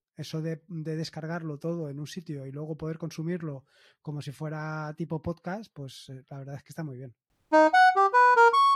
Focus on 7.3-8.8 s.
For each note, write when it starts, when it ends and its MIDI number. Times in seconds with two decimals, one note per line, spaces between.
7.52 7.67 63
7.74 7.89 78
7.96 8.06 67
8.13 8.34 71
8.36 8.48 70
8.53 8.74 85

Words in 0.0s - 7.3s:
Eso de, descargarlo todo en un sitio y luego poder consumirlo como si fuera tipo podcast, pues eh, la verdad es que está muy bien.